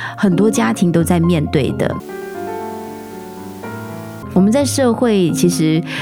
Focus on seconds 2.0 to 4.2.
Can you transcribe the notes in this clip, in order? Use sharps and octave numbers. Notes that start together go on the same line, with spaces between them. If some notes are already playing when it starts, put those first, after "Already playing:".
Already playing: D3 A3 F#4
F#3 G4
G4
G2 F4
A4
A3
D3
F#3
G2
A2 A#4
E3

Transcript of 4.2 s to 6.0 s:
我们在社会其实